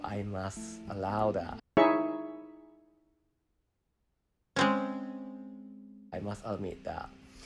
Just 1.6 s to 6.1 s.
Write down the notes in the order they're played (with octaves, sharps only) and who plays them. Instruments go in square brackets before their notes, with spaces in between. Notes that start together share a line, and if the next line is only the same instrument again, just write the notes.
[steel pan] D#4 E4 G#4 C#5 E5 C#6
[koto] G#3 C4 C#4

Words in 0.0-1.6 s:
I must allow that.